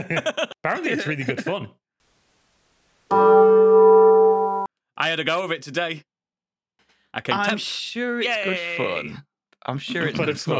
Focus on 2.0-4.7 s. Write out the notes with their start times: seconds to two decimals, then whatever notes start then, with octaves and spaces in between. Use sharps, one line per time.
3.11 G3 A4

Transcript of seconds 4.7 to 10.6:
I had a go of it today. I can I'm temp- sure it's good fun. I'm sure it's but good it's fun.